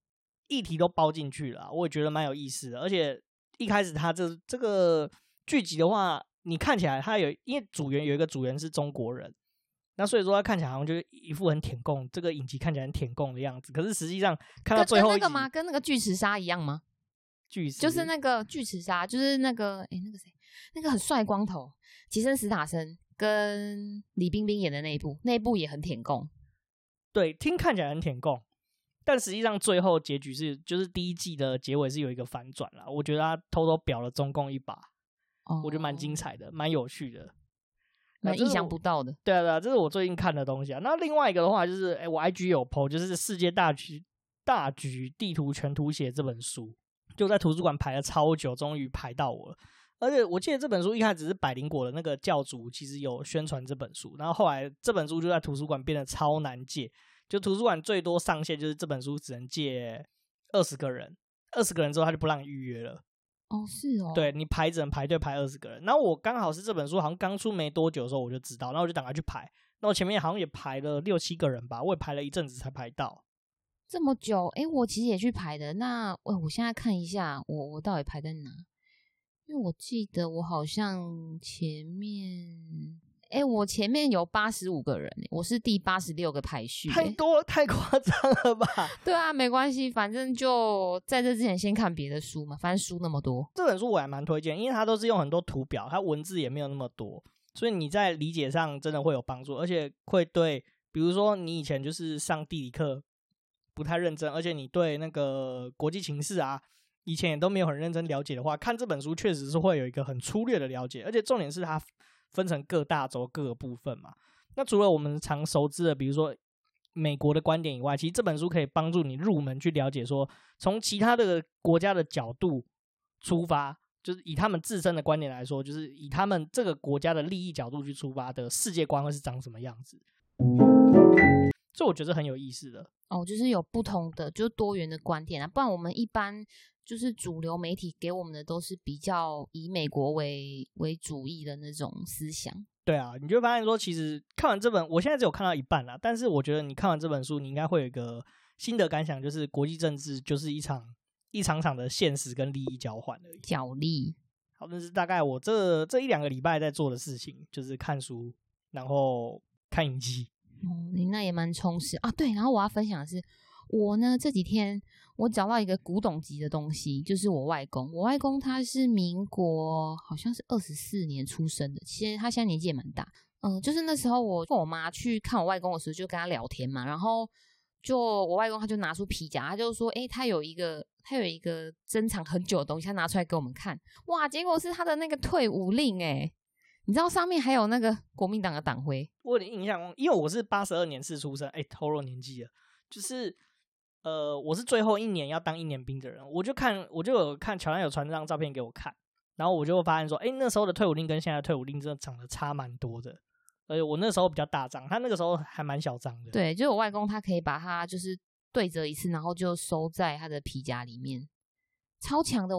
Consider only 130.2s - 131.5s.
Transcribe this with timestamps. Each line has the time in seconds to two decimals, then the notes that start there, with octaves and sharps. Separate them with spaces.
130.39 B2
130.58 D#3 A3 C4
130.92 E3 F#3 E4 G#4 D5
131.17 F#1 G5 B6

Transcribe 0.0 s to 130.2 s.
议题都包进去了，我也觉得蛮有意思的。而且一开始他这这个剧集的话，你看起来他有，因为组员有一个组员是中国人。那所以说，他看起来好像就是一副很舔共，这个影集看起来很舔共的样子。可是实际上看到最后那个吗？跟那个巨齿鲨一样吗？巨齿就是那个巨齿鲨，就是那个诶、欸、那个谁，那个很帅光头，杰森·史塔森跟李冰冰演的那一部，那一部也很舔共。对，听看起来很舔共，但实际上最后结局是，就是第一季的结尾是有一个反转了。我觉得他偷偷表了中共一把，哦、我觉得蛮精彩的，蛮有趣的。蛮意想不到的，对啊对啊，这是我最近看的东西啊。那另外一个的话，就是哎，我 IG 有 po，就是《世界大局 大局地图全图写》这本书，就在图书馆排了超久，终于排到我了。而且我记得这本书一开始是百灵果的那个教主，其实有宣传这本书，然后后来这本书就在图书馆变得超难借，就图书馆最多上限就是这本书只能借二十个人，二十个人之后他就不让你预约了。哦，是哦，对，你排只能排队排二十个人，然后我刚好是这本书好像刚出没多久的时候我就知道，然后我就赶快去排，那我前面好像也排了六七个人吧，我也排了一阵子才排到，这么久，哎，我其实也去排的，那我我现在看一下，我我到底排在哪？因为我记得我好像前面，哎、欸，我前面有八十五个人，我是第八十六个排序，太多，太夸张了吧？对啊，没关系，反正就在这之前先看别的书嘛，反正书那么多。这本书我还蛮推荐，因为它都是用很多图表，它文字也没有那么多，所以你在理解上真的会有帮助，而且会对，比如说你以前就是上地理课不太认真，而且你对那个国际情势啊，以前也都没有很认真了解的话，看这本书确实是会有一个很粗略的了解，而且重点是它。分成各大洲各个部分嘛。那除了我们常熟知的，比如说美国的观点以外，其实这本书可以帮助你入门去了解说，从其他的国家的角度出发，就是以他们自身的观点来说，就是以他们这个国家的利益角度去出发的世界观会是长什么样子。